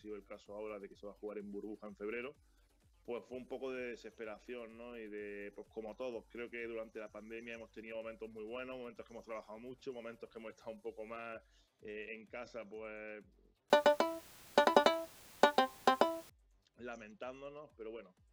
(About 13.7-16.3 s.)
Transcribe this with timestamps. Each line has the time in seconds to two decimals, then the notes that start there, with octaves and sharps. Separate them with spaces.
13.73 D4
13.86 D4
14.00 E4
14.58 D4
14.67 E4
14.76 D4
14.86 E4
15.43 D4
15.58 C4
15.87 C4
16.01 E4